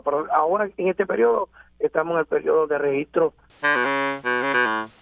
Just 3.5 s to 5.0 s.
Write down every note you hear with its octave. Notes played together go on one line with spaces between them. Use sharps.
D3
B2
C#3
B2
C#3
B2
A2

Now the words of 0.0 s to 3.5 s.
Pero ahora, en este periodo, estamos en el periodo de registro